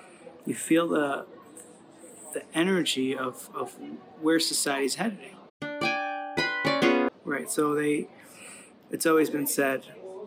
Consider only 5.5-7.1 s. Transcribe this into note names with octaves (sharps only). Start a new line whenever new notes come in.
D4
D5 G5 G#5
B4 B5 C6
C#4 D5
B3 C#4 F4 G#4